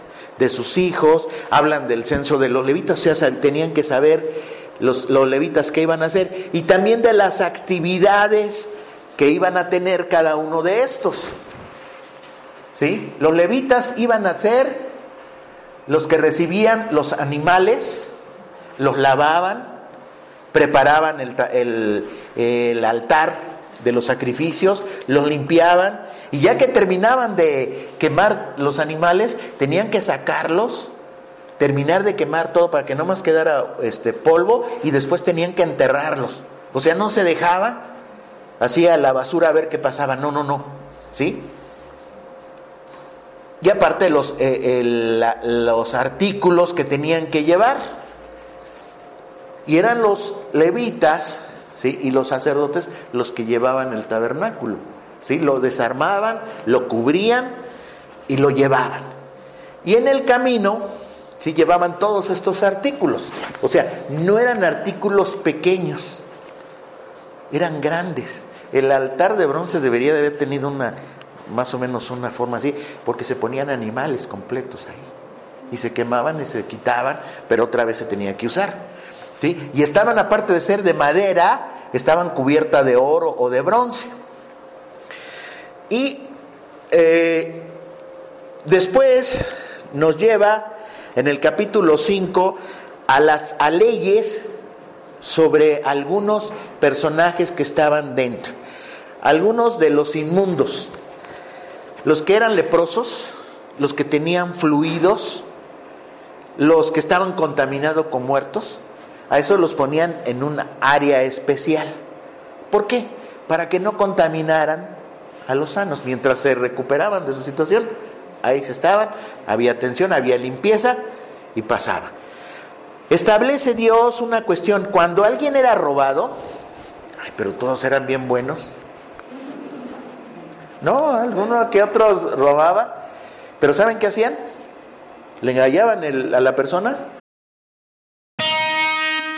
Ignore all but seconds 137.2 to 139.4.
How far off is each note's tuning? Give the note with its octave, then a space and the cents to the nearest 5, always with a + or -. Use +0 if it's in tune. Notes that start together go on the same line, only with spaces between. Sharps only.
D#4 +15